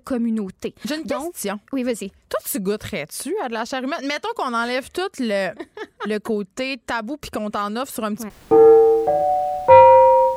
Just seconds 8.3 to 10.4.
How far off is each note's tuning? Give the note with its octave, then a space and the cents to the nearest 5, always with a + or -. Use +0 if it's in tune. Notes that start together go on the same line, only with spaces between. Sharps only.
E4 -30 A4 +45 G5 +0
D5 +0 F#5 +0
C5 +0 A#5 +25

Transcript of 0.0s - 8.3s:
communauté. Question. oui, vas-y. Toi, tu goûterais-tu à de la chair humaine? Mettons qu'on enlève tout le, le côté tabou puis qu'on t'en offre sur un petit Ouais.